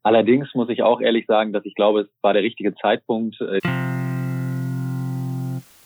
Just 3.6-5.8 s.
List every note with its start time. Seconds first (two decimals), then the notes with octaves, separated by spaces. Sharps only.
3.65 C3 F3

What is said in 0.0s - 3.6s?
Allerdings muss ich auch ehrlich sagen, dass ich glaube, es war der richtige Zeitpunkt, äh,